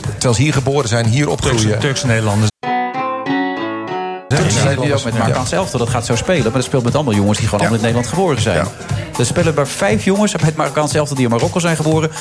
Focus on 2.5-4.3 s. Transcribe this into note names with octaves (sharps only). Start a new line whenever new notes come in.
F#3 B3
A2 C4
F#3 C#4
A2
F#3